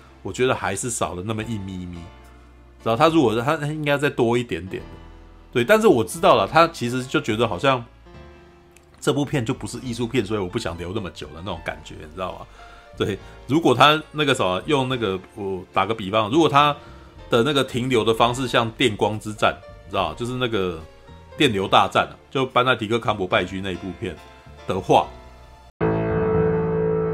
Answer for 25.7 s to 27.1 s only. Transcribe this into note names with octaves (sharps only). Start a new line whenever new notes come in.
A1 A2 A4
E2
F#2
E2
A4